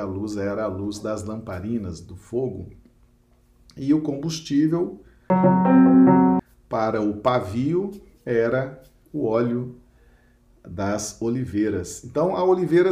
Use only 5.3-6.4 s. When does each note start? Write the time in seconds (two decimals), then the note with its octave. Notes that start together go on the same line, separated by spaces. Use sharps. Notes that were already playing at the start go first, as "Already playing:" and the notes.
Already playing: F#3
5.44 F#3
5.65 C4
5.86 C4
6.07 F#3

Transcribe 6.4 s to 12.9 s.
para o pavio era o óleo das oliveiras. Então a oliveira